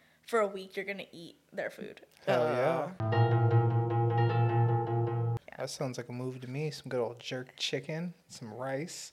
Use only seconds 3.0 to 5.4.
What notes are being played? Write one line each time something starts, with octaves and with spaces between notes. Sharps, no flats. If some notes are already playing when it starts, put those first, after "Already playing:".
Already playing: A2
A#2 A#4
A#2
A#2
A#2
A#2
A#2
A#4
A#2 A4
A#2
A#2
A#2
A#2